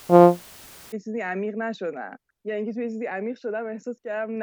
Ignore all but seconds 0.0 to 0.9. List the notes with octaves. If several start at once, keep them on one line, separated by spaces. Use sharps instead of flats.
F3